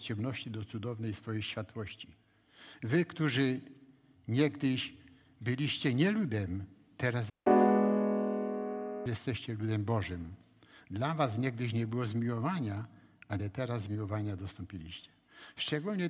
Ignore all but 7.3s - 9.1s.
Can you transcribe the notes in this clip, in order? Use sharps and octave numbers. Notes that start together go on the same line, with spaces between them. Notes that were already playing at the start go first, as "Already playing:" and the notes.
G#3 B3 D4 F#4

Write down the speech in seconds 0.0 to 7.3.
ciemności do cudownej swojej światłości. Wy, którzy niegdyś byliście nie ludem, teraz